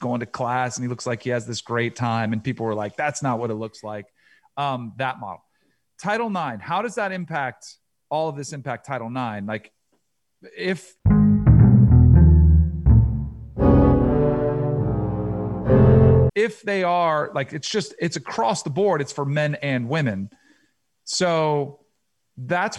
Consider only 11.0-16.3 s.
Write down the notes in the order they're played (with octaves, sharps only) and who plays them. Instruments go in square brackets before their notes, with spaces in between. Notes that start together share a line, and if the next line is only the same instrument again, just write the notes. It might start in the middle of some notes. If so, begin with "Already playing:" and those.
[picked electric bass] G#1 G#3
C#2 A2 D#3
G#2 B2 G3
E1 B2
D#2 F3
C#2 A2
[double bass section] F1 C2 G#2 B2 B3 C#4
B2 D3
B1 G#2
F1 F2 A2 C3 G#3 A3